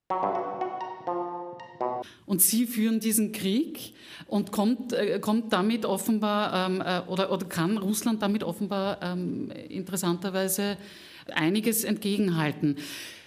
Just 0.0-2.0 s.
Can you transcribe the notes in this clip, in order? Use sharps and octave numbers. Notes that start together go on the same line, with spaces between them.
F#3
G2
F#4
F#4
A#5
F3
A#5
B2